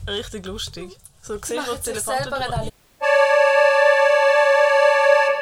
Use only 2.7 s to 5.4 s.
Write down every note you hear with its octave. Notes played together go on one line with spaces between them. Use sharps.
C#5 D5 A5